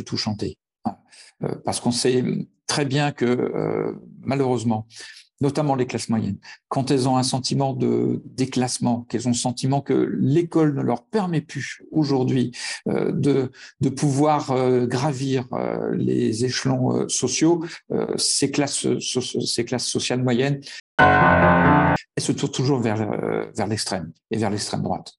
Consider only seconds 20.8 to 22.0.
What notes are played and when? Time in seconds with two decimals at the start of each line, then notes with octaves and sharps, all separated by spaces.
20.99 F#1 F#5 F#6
21.21 F2
21.42 F2
21.65 D3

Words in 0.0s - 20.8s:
tout chanter parce qu'on sait très bien que euh, malheureusement, notamment les classes moyennes, quand elles ont un sentiment de déclassement, qu'elles ont le sentiment que l'école ne leur permet plus aujourd'hui euh, de, de pouvoir euh, gravir euh, les échelons sociaux, ces classes ces classes sociales moyennes,